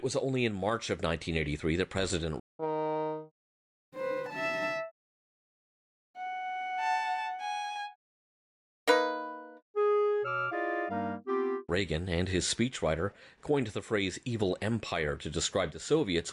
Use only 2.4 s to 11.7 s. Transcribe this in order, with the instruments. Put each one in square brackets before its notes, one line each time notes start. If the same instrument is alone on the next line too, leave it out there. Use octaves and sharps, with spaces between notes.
[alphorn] D#3
[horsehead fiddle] B4 C5
E5 A5
[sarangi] F#5
[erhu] A5
G#5
[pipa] A#3 D#4 B4
[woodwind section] G#4
B2 C#5 D6 E6 F6
E4 F4 G#4 D5 D#5 F5
G2 G3 A#3 D#4 A#4 F5
B3 C4 F4 G4